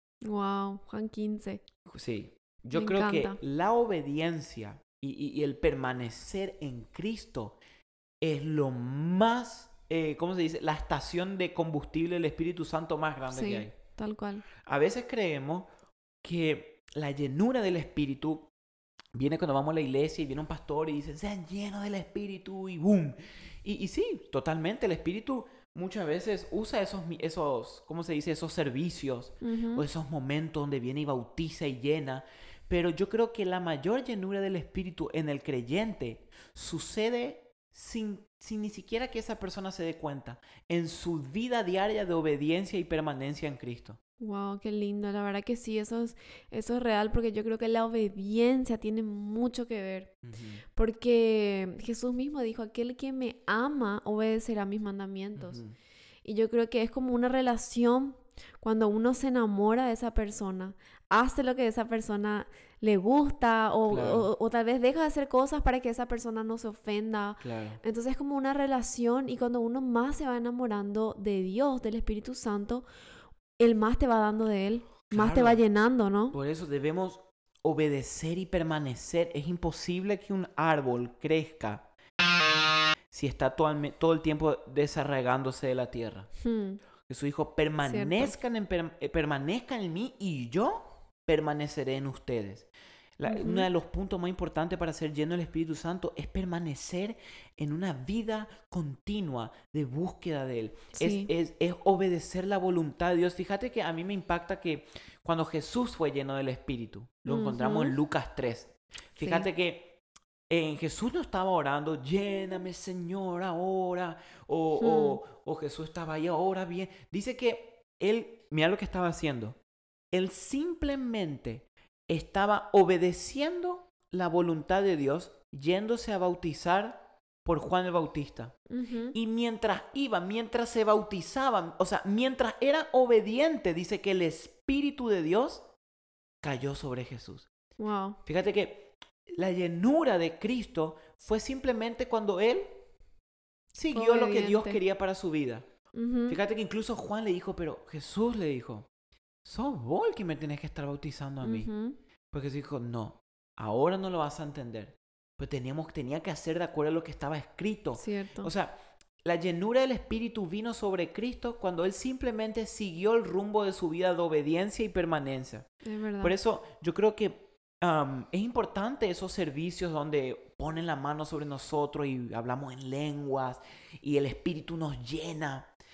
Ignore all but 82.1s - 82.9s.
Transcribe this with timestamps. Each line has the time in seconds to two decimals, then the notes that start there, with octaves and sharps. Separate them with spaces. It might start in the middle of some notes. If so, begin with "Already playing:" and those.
82.20 F3
82.40 D#3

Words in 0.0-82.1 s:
Wow, Juan 15. Sí. Yo creo que la obediencia y, el permanecer en Cristo es lo más, eh, ¿cómo se dice? La estación de combustible del Espíritu Santo más grande que hay. Tal cual. A veces creemos que la llenura del Espíritu viene cuando vamos a la iglesia y viene un pastor y dice, sean llenos del Espíritu y boom. Y, sí, totalmente, el Espíritu muchas veces usa esos, esos ¿cómo se dice? Esos servicios o esos momentos donde viene y bautiza y llena. Pero yo creo que la mayor llenura del Espíritu en el creyente sucede sin, sin ni siquiera que esa persona se dé cuenta, en su vida diaria de obediencia y permanencia en Cristo. Wow, qué lindo. La verdad que sí, eso es, eso es real porque yo creo que la obediencia tiene mucho que ver. Porque Jesús mismo dijo, aquel que me ama obedecerá mis mandamientos. Y yo creo que es como una relación cuando uno se enamora de esa persona, hace lo que esa persona le gusta o, tal vez deja de hacer cosas para que esa persona no se ofenda. Entonces es como una relación y cuando uno más se va enamorando de Dios, del Espíritu Santo, el más te va dando de Él, más te va llenando, ¿no? Por eso debemos obedecer y permanecer. Es imposible que un árbol crezca